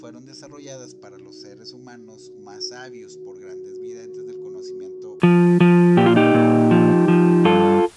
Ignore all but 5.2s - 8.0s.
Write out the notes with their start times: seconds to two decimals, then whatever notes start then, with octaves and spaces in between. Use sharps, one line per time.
5.23 F3
5.60 F3
5.97 A#2 G4
6.06 F4
6.16 D#4 G4
6.34 A#2
6.71 F3
7.08 F3
7.45 G2 F4 A4